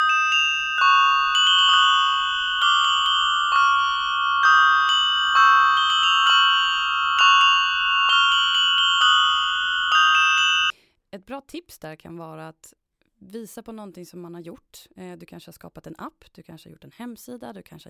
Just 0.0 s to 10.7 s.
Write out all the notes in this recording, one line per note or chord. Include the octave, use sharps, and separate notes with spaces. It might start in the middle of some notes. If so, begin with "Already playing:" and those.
Already playing: D#6 G6
E7
F7
C#6 F#6
F#7
G7
F#7
D#6 F#6
D6 F6 G7
F#7
G7
C#6 F6
D#6 G6
F#7
C#6 E6 G6
G7
F#7
F7
C#6 F6 F#7
C#6 F#6 F7
F7
C#6 F6 G7
F#7
F#7
G7
D#6 F#6 F#7
D#6 G6 F7
E7
F#7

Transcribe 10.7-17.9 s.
Ett bra tips där kan vara att visa på någonting som man har gjort. Eh, du kanske har skapat en app, du kanske har gjort en hemsida, du kanske